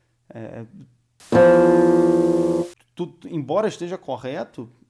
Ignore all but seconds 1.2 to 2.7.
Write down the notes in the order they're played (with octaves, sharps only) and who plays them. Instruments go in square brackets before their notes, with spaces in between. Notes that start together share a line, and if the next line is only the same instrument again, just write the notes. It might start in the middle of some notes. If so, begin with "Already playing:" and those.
[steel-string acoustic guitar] E2 F3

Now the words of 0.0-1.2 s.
É,